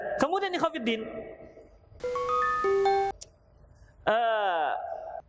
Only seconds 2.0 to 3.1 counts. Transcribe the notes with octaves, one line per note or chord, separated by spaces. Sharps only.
B4
C#6
D#6
A6
G4
G5